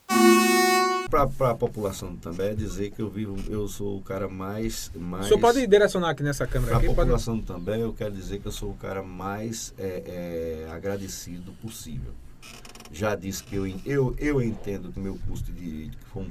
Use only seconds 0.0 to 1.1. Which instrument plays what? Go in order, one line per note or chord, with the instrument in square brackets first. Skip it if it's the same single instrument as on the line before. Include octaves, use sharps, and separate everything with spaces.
[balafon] A3 B3 F4 [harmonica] F#4